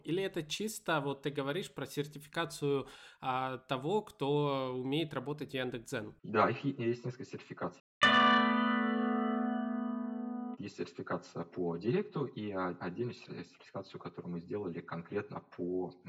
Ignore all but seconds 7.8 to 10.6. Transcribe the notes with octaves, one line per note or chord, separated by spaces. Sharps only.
A3 B3 D5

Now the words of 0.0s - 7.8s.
Или это чисто, вот ты говоришь про сертификацию а, того, кто умеет работать Яндекс.Дзен. Да, их есть несколько сертификаций.